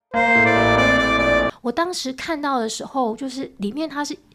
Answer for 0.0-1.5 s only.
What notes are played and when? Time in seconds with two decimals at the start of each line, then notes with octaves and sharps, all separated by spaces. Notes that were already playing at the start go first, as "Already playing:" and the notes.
0.14 A#3 C5
0.35 A2
0.46 D5
0.56 A1
0.76 C4 D5
0.98 A2 D5
1.18 A#1 D5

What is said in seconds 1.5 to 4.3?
我当时看到的时候，就是里面它是